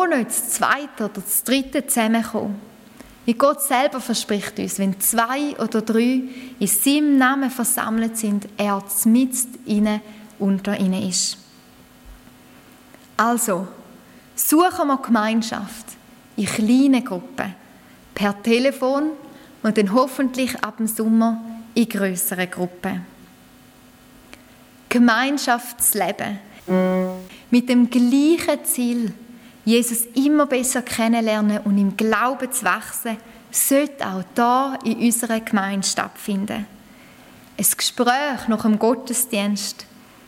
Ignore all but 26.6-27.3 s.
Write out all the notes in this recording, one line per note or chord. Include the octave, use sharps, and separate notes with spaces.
F#3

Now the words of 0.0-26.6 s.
nicht das zweite oder das dritte zusammenkommen? Wie Gott selber verspricht uns, wenn zwei oder drei in seinem Namen versammelt sind, er mitten ihnen unter ihnen ist. Also, suchen wir Gemeinschaft in kleinen Gruppen, per Telefon und dann hoffentlich ab dem Sommer in größeren Gruppen. Gemeinschaftsleben